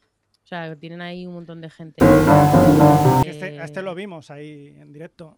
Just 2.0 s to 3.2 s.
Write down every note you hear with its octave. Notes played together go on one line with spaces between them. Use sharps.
G1 D#3
G2 D3
G1 F3
D#3
D3
D#3
G2 D3
C3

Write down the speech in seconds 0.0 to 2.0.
O sea, tienen ahí un montón de gente.